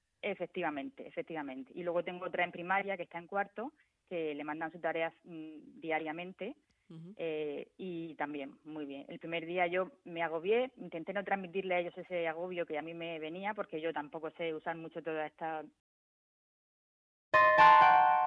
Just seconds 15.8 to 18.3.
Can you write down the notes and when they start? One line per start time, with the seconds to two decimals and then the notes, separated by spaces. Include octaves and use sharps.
17.34 D#5 C6 A6
17.58 G5 A5 A#5 C6 C#6 F#6
17.81 F#5 G5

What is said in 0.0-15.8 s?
Efectivamente, efectivamente. Y luego tengo otra en primaria que está en cuarto, que le mandan sus tareas mm, diariamente eh, y también muy bien. El primer día yo me agobié, intenté no transmitirle a ellos ese agobio que a mí me venía porque yo tampoco sé usar mucho toda esta